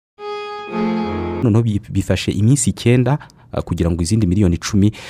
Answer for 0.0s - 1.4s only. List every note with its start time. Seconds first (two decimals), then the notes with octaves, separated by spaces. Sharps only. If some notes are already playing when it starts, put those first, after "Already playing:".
0.21 G#4
0.69 F3 A3 G#4
1.05 F2 D#3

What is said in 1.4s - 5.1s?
noneho bi- bifashe iminsi icyenda kugira ngo izindi miliyoni icumi